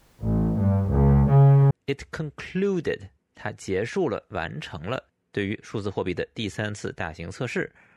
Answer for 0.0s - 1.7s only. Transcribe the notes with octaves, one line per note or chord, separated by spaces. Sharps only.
A1
G2
C#2
C#3